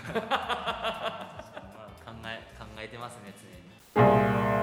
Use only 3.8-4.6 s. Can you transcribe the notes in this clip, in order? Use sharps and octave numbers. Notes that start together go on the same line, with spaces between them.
C2 A#2 G#3 G#4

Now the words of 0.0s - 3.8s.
になと まあ考え考えてますね常に。